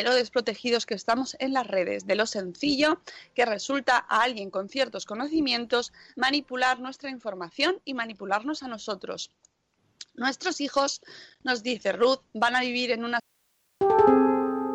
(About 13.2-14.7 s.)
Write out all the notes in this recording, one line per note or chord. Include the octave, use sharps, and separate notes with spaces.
G4
A4
G#4
C4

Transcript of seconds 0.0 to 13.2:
lo desprotegidos que estamos en las redes, de lo sencillo que resulta a alguien con ciertos conocimientos manipular nuestra información y manipularnos a nosotros. Nuestros hijos, nos dice Ruth, van a vivir en una